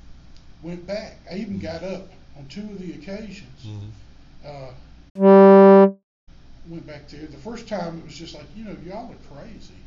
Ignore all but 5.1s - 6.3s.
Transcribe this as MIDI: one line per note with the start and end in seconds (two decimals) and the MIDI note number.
5.18 5.84 55